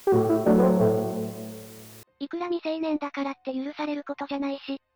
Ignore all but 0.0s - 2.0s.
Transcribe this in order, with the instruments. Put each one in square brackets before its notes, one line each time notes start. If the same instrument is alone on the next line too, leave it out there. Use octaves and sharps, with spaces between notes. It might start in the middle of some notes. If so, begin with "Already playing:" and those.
[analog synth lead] G4
[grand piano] A2 [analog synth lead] F#4
[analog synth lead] E4
[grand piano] F#3 A3 [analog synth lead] D4
[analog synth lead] B3
C4
[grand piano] A2 [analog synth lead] A3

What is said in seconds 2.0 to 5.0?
いくら未成年だからって許されることじゃないし、